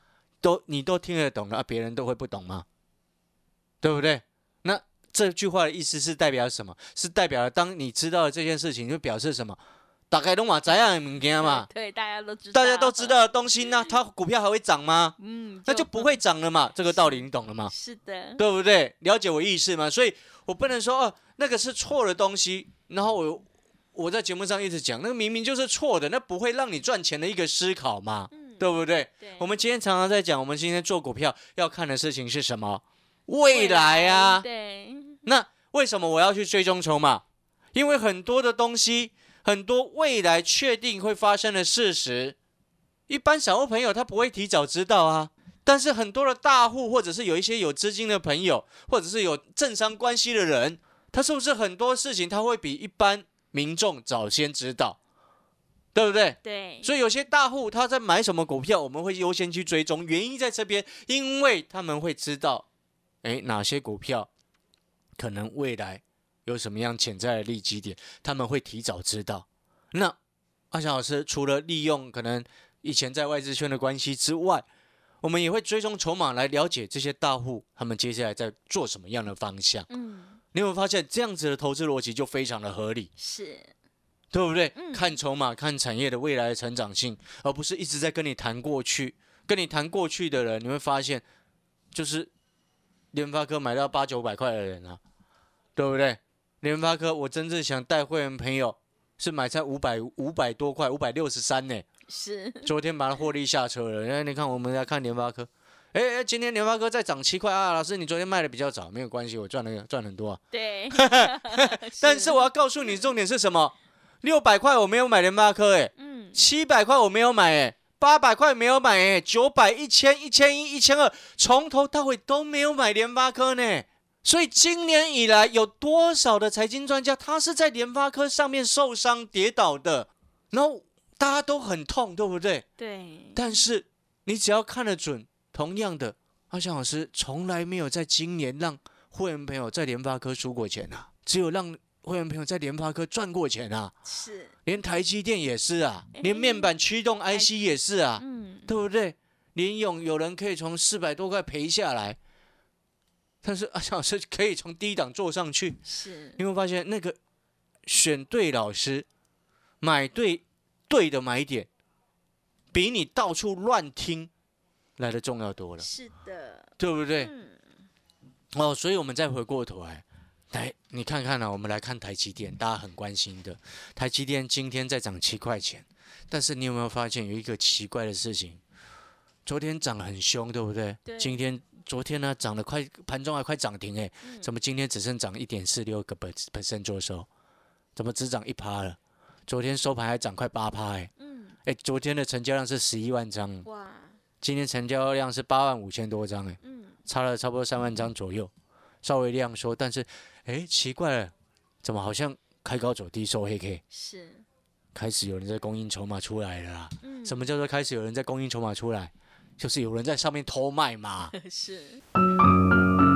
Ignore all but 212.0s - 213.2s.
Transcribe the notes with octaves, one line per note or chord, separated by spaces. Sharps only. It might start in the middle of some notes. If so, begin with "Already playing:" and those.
F#3 E6
D6
F#2 D#6
F#2 F6
C#3 E6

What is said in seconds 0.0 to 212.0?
都你都听得懂了啊？别人都会不懂吗？对不对？那这句话的意思是代表什么？是代表了当你知道了这件事情，就表示什么？打开东马怎样物件嘛？对，大家都知道，大家都知道的东西，那它股票还会涨吗？嗯，那就不会涨了嘛。这个道理你懂了吗？是的，对不对？了解我意思吗？所以我不能说哦，那个是错的东西。然后我我在节目上一直讲，那个明明就是错的，那不会让你赚钱的一个思考嘛。对不对？我们今天常常在讲，我们今天做股票要看的事情是什么？未来啊。对。那为什么我要去追踪筹码？因为很多的东西，很多未来确定会发生的事实，一般散户朋友他不会提早知道啊。但是很多的大户，或者是有一些有资金的朋友，或者是有政商关系的人，他是不是很多事情他会比一般民众早先知道？对不对？对，所以有些大户他在买什么股票，我们会优先去追踪。原因在这边，因为他们会知道，哎，哪些股票可能未来有什么样潜在的利基点，他们会提早知道。那阿翔老师除了利用可能以前在外资圈的关系之外，我们也会追踪筹码来了解这些大户他们接下来在做什么样的方向。嗯，你有没有发现这样子的投资逻辑就非常的合理？是。对不对？看筹码，看产业的未来的成长性，而不是一直在跟你谈过去。跟你谈过去的人，你会发现，就是联发科买到八九百块的人啊，对不对？联发科，我真正想带会员朋友是买在五百五百多块，五百六十三呢。是。昨天把它获利下车了。哎，你看，我们来看联发科。哎哎，今天联发科再涨七块啊！老师，你昨天卖的比较早，没有关系，我赚了赚很多啊。对。但是我要告诉你，重点是什么？六百块我没有买联发科哎，嗯，七百块我没有买哎，八百块没有买哎，九百、一千、一千一、一千二，从头到尾都没有买联发科呢。所以今年以来有多少的财经专家，他是在联发科上面受伤跌倒的，然后大家都很痛，对不对？对。但是你只要看得准，同样的，阿翔老师从来没有在今年让会员朋友在联发科输过钱啊，只有让。会员朋友在联发科赚过钱啊，是，连台积电也是啊，连面板驱动 IC 也是啊，嗯，对不对？联勇有人可以从四百多块赔下来，但是阿小 老师可以从低档做上去，是，你会发现那个选对老师，买对对的买点，比你到处乱听来的重要多了，是的，对不对？哦，所以我们再回过头来。来，你看看呢？我们来看台积电，大家很关心的。台积电今天在涨七块钱，但是你有没有发现有一个奇怪的事情？昨天涨很凶，对不对？对。今天、昨天呢，涨得快，盘中还快涨停哎，怎么今天只剩涨一点四六个本本身做收？怎么只涨一趴了？昨天收盘还涨快八趴哎。嗯。哎，昨天的成交量是十一万张。哇。今天成交量是八万五千多张，哎，嗯，差了差不多三万张左右，稍微量缩，但是哎，奇怪了，怎么好像开高走低收黑 K，是，开始有人在供应筹码出来了啦。嗯，什么叫做开始有人在供应筹码出来？就是有人在上面偷卖嘛， 是，